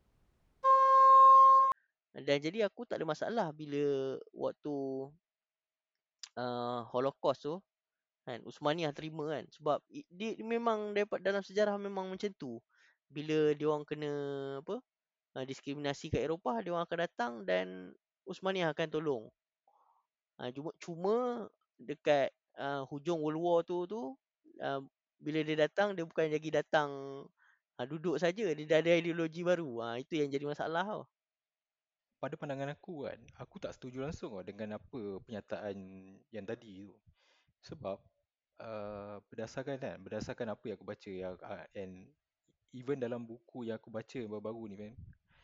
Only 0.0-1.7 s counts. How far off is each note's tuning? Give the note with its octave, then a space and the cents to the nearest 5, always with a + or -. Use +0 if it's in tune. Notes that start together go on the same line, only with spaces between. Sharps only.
C5 +35